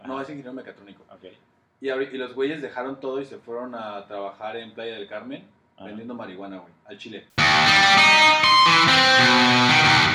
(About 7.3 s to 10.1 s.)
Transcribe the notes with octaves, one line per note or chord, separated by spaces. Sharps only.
D#2
G3
D#4
C6
E3
C4
B2
D#3
D#2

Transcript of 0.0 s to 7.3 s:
No, es ingeniero mecatrónico. Ok. Y, y los güeyes dejaron todo y se fueron a trabajar en Playa del Carmen Ajá. vendiendo marihuana, güey, al Chile.